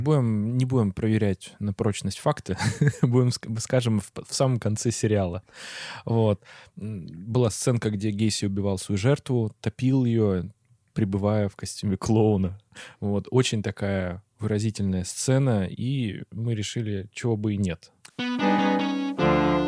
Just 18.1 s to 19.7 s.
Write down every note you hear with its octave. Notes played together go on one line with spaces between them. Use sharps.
B3
G3 B3 D4 D#4 G#4 B4
C#4
C#4
D2 D3 F3 D4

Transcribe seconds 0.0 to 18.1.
будем- не будем проверять на прочность факты, будем, ск- скажем, в, в самом конце сериала. Вот. Была сценка, где Гейси убивал свою жертву, топил ее, пребывая в костюме клоуна. Вот. Очень такая выразительная сцена, и мы решили, чего бы и нет.